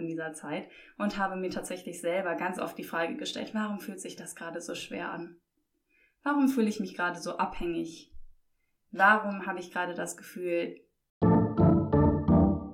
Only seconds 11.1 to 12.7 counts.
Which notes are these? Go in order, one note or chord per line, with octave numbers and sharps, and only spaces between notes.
A2 F3 A3 D4 A4
G2 D3 F3 A3 E4
E2 D3 A3 D4 A4
E2 E3 G3 A#3 D4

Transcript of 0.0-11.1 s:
in dieser Zeit und habe mir tatsächlich selber ganz oft die Frage gestellt, warum fühlt sich das gerade so schwer an? Warum fühle ich mich gerade so abhängig? Warum habe ich gerade das Gefühl,